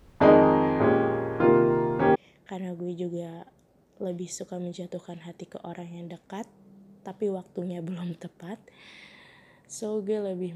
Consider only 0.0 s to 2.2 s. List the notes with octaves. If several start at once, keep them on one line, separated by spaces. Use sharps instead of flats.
F2 D#3 G#3 D#4
A#2 G#3 C#4 G4
C3 D#3 A#3 F4
D#3 A#3 C#4 G4